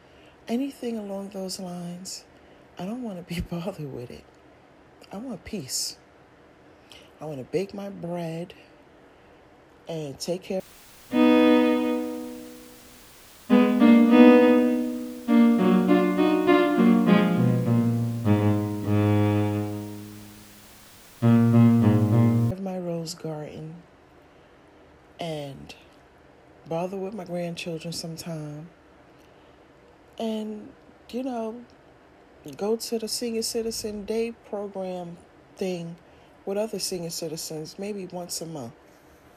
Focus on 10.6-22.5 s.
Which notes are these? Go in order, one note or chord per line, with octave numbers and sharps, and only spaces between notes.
B3 D#4
G#3 B3
A#3 D4
B3 D#4
A#3 D4
F#3 A#3
D4 F4
D#4 F#4
D4 F4
F#3 A#3
F3 G#3
B2
A#2
G#2
G#2
A#2
A#2
G#2
A#2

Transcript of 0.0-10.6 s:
anything along those lines. I don't want to be bothered with it. I want peace. I want to bake my bread and take care